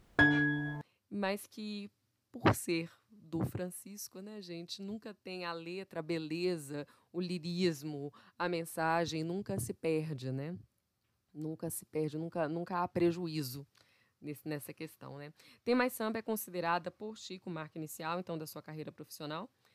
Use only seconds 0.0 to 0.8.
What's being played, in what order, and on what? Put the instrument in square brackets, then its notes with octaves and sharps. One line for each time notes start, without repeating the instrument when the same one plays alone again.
[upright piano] D3 G#6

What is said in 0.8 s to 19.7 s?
mas que por ser do Francisco, né, gente, nunca tem a letra, a beleza, o lirismo, a mensagem nunca se perde, né? Nunca se perde, nunca, nunca há prejuízo nesse, nessa questão, né? Tem Mais Samba é considerada por Chico marca inicial, então, da sua carreira profissional,